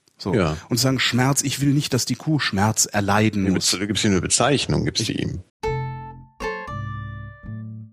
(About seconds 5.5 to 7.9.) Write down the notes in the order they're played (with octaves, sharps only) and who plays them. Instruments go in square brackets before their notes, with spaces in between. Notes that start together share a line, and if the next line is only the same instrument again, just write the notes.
[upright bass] F1 C3 [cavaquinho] A4
[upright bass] F#3 A#3 [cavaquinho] A4 C5 C#5
[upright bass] C2 G#2 [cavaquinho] D5
[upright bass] A2 F#3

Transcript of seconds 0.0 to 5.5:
So. Ja. Und sagen, Schmerz, ich will nicht, dass die Kuh Schmerz erleiden du muss. gibst ihm eine Bezeichnung, gibst du ihm.